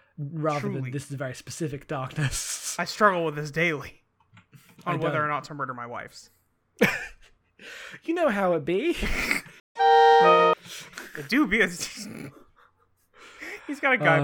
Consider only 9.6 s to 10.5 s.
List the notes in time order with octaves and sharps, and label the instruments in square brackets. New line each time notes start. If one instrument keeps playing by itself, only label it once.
[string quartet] A#4 [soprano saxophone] G5
[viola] F3 D#5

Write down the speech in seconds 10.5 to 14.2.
It do be. He's got a guy Uh.